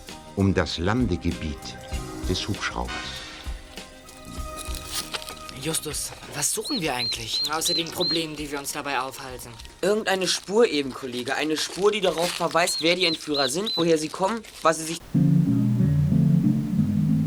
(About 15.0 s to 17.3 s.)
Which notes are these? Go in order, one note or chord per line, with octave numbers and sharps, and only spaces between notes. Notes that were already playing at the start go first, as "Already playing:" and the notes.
D3 F3 A#3 C#4
B2 G#3 C#4
F2 D3 F#3
D3 F3 A3 C4
C#3 F#3 A3 D4
G2 D#3 G#3 B3
A3 C4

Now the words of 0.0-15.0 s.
um das Landegebiet des Hubschraubers. Justus, was suchen wir eigentlich? Außer den Problemen, die wir uns dabei aufhalten. Irgendeine Spur eben, Kollege. Eine Spur, die darauf verweist, wer die Entführer sind, woher sie kommen, was sie sich